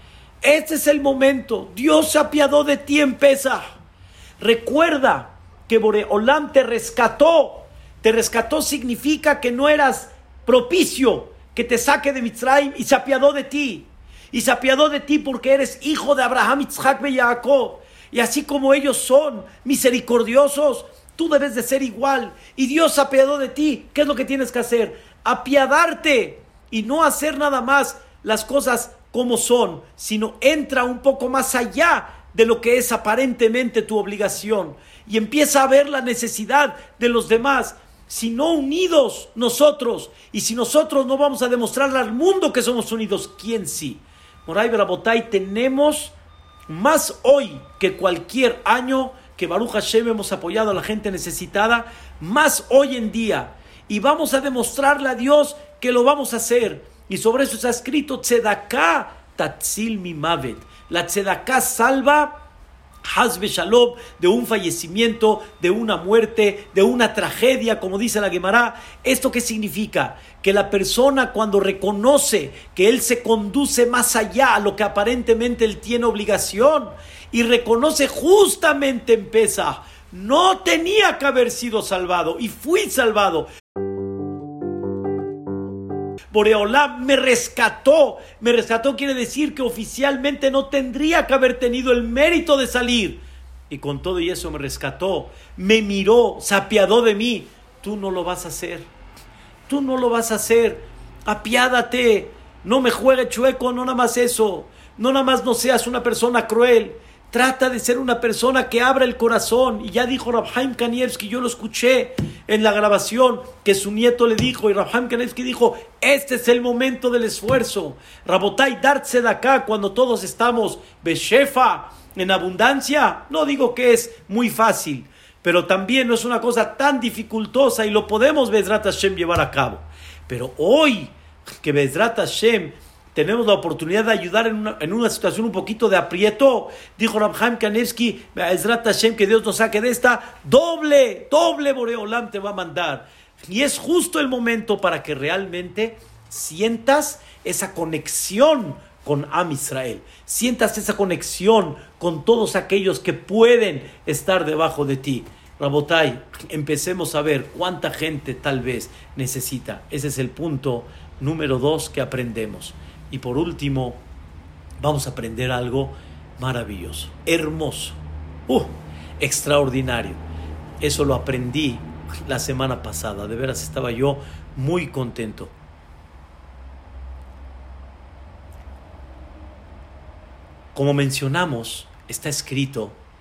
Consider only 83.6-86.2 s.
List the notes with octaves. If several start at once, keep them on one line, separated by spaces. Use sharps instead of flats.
G2 G4
G2
D3
D3
G2 F4
G2
D3 G4
G4
D3
G2
G2
D3 G4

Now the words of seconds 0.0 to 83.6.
Este es el momento. Dios se apiadó de ti en Pesa. Recuerda que Boreolam te rescató. Te rescató significa que no eras propicio que te saque de Mitzrayim y se apiadó de ti. Y se apiadó de ti porque eres hijo de Abraham, Isaac y Jacob. Y así como ellos son misericordiosos, tú debes de ser igual. Y Dios se apiadó de ti. ¿Qué es lo que tienes que hacer? Apiadarte y no hacer nada más las cosas como son, sino entra un poco más allá de lo que es aparentemente tu obligación y empieza a ver la necesidad de los demás. Si no unidos nosotros, y si nosotros no vamos a demostrarle al mundo que somos unidos, ¿quién sí? Moray Barabotay, tenemos más hoy que cualquier año que Baruch Hashem hemos apoyado a la gente necesitada, más hoy en día. Y vamos a demostrarle a Dios que lo vamos a hacer. Y sobre eso está escrito Tzedaká Tatzil Mimavet. La Tzedaká salva Hazbe Shalom, de un fallecimiento, de una muerte, de una tragedia, como dice la Gemara. ¿Esto qué significa? Que la persona cuando reconoce que él se conduce más allá a lo que aparentemente él tiene obligación y reconoce justamente en Pesa no tenía que haber sido salvado y fui salvado.